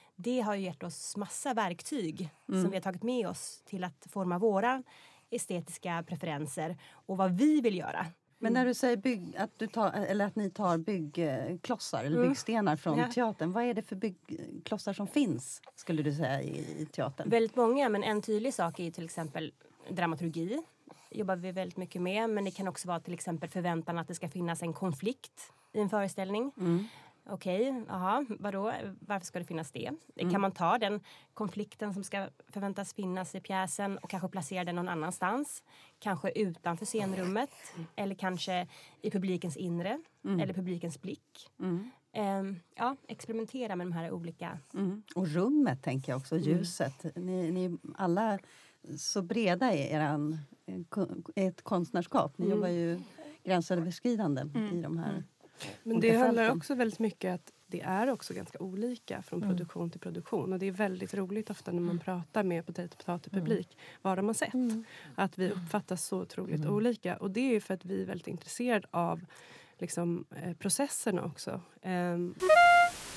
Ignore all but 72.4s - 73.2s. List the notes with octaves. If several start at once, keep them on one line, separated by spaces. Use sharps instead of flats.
F#4
D#5
F5